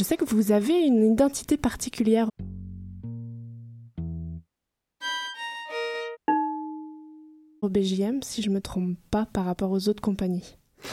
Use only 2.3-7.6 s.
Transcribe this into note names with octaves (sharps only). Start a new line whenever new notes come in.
F#1
A#2
E2
B5 G6
A#5
A#4 D#5
D#4